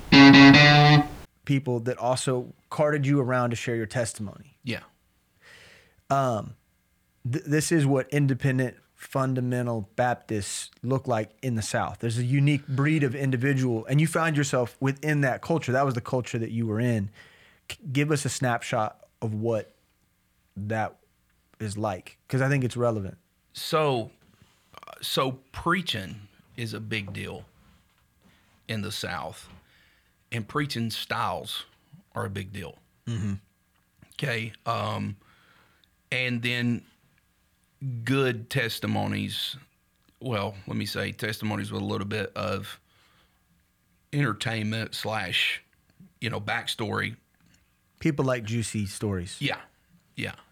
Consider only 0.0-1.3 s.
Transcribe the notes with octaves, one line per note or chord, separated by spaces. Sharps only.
C#3
C#3
D3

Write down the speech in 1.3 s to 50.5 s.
people that also carted you around to share your testimony. Yeah. Um, th- this is what independent fundamental Baptists look like in the South. There's a unique breed of individual, and you found yourself within that culture. That was the culture that you were in. Give us a snapshot of what that is like, because I think it's relevant. So, so preaching is a big deal in the South, and preaching styles are a big deal. Okay, um, and then good testimonies. Well, let me say testimonies with a little bit of entertainment slash, you know, backstory People like juicy stories. yeah, yeah.